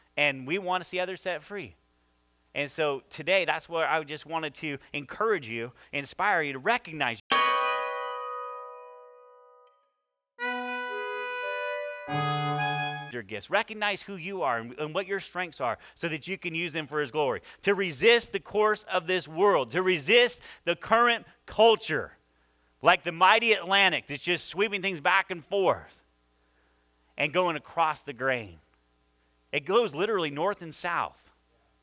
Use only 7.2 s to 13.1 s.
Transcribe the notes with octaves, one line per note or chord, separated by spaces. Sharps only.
B4 C#5 D#5 G5
B3 B4
G#4
D5
D3 G#4 F#5
G#5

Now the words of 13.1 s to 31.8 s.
your gifts, recognize who you are and, and, what your strengths are so that you can use them for His glory. To resist the course of this world, to resist the current culture, like the mighty Atlantic that's just sweeping things back and forth and going across the grain. It goes literally north and south,